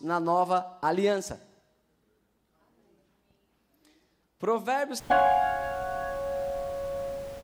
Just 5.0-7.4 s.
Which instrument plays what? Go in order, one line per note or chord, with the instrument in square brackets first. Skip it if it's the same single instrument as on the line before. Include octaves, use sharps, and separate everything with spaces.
[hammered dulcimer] C#5 F5 F#5 G#5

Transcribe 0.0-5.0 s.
na nova aliança. Provérbios